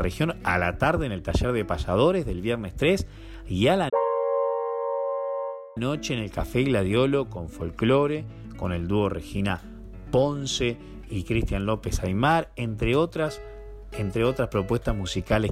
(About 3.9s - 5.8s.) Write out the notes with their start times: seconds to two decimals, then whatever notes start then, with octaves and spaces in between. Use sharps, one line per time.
3.93 A#4 C#5 G5 A#5 C6